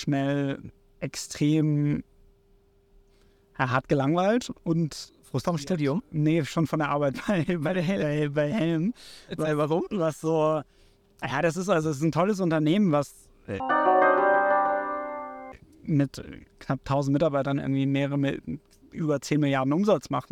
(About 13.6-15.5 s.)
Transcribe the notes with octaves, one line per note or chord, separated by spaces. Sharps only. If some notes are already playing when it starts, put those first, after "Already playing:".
Already playing: C4 A#5
D#4 D5 F#5
F#3
D4 C5 D#5
G3
G3
D4
D4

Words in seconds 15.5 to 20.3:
mit knapp 1000 Mitarbeitern irgendwie mehrere, über 10 Milliarden Umsatz macht.